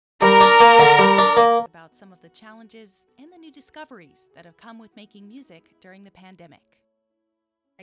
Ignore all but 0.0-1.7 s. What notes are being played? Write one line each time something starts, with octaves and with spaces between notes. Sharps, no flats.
G3 A#4
D4
A#3
D3
G3
D4
A#3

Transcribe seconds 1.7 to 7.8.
about some of the challenges and the new discoveries that have come with making music during the pandemic. I